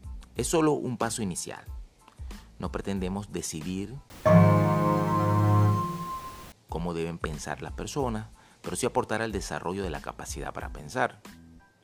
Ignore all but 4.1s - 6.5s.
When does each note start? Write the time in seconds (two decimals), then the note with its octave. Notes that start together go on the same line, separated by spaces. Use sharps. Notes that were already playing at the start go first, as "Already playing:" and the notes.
4.26 G#2 D#3 F3 C#5 D#5 C6 C#6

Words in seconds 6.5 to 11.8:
cómo deben pensar las personas, pero sí aportar al desarrollo de la capacidad para pensar.